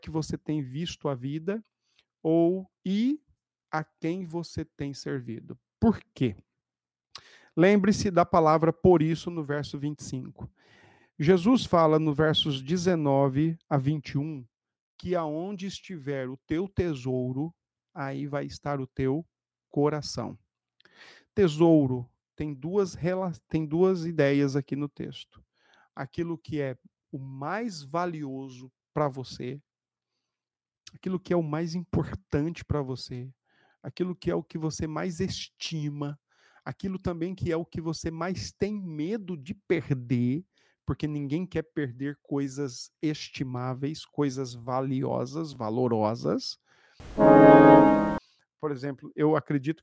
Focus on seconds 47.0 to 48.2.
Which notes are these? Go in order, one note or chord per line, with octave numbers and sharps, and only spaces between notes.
D3 E3 G#3 C4 C#4 D#4